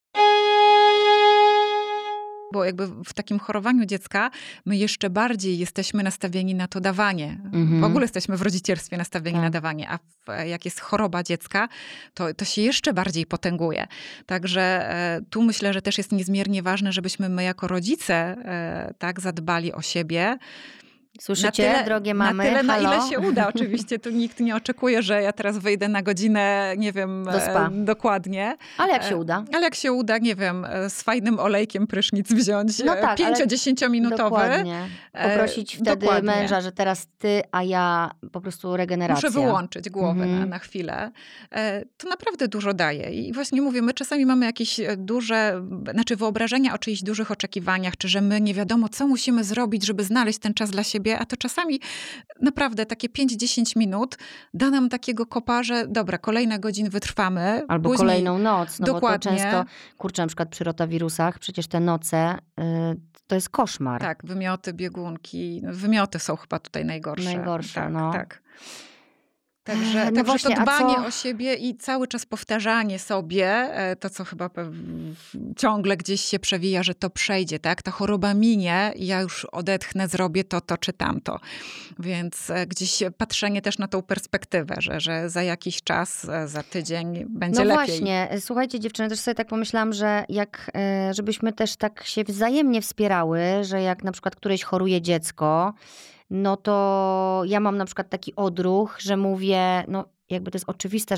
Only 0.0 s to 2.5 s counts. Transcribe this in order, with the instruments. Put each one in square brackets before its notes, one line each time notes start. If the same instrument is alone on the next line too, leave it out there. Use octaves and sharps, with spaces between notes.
[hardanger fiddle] G#4 G#5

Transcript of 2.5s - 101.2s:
Bo jakby w takim chorowaniu dziecka my jeszcze bardziej jesteśmy nastawieni na to dawanie. Mhm. W ogóle jesteśmy w rodzicielstwie nastawieni Tak. na dawanie, a w, jak jest choroba dziecka, to, to się jeszcze bardziej potęguje. Także e, tu myślę, że też jest niezmiernie ważne, żebyśmy my jako rodzice e, tak zadbali o siebie. Słyszycie, drogie mamy? Na tyle, na Halo? ile się uda. Oczywiście tu nikt nie oczekuje, że ja teraz wyjdę na godzinę, nie wiem, Do spa. e, dokładnie. Ale jak się E, uda? Ale jak się uda, nie wiem, e, z fajnym olejkiem prysznic wziąć, No tak, ale 5-10 minutowy. Dokładnie. Poprosić wtedy dokładnie. męża, że teraz ty, a ja po prostu regeneracja. Muszę wyłączyć głowę Mhm. na, na chwilę. To naprawdę dużo daje. I właśnie mówię, my czasami mamy jakieś duże, znaczy wyobrażenia o czyichś dużych oczekiwaniach, czy że my nie wiadomo, co musimy zrobić, żeby znaleźć ten czas dla siebie, a to czasami naprawdę takie 5-10 minut da nam takiego kopa, że dobra, kolejne godziny wytrwamy. Albo później- kolejną noc, no Dokładnie. bo to często, kurczę, na przykład przy rotawirusach, przecież te noce, y, to jest koszmar. Tak, wymioty, biegunki. Wymioty są chyba tutaj najgorsze. Najgorsze, tak, no. Tak. Także, No także właśnie, to dbanie co- o siebie i cały czas powtarzanie sobie, e, to co chyba ciągle gdzieś się przewija, że to przejdzie, tak? Ta choroba minie i ja już odetchnę, zrobię to, to czy tamto. Więc e, gdzieś patrzenie też na tą perspektywę, że, że za jakiś czas, e, za tydzień będzie no lepiej. właśnie, słuchajcie dziewczyny, też sobie tak pomyślałam, że jak, żebyśmy też tak się wzajemnie wspierały, że jak na przykład któreś choruje dziecko, no to ja mam na przykład taki odruch, że mówię, no jakby to jest oczywiste,